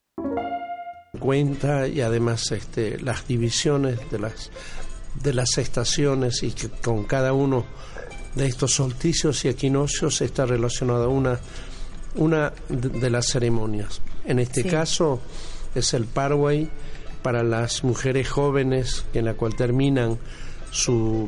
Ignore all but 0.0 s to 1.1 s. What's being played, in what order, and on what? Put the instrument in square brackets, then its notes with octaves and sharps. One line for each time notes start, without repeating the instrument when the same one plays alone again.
[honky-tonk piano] E4
C#4
A#4
F5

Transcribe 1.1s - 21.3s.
cuenta y además este, las divisiones de las, de las estaciones y que con cada uno de estos solsticios y equinoccios está relacionada una, una de, las ceremonias. En este caso es el Paraguay para las mujeres jóvenes en la cual terminan su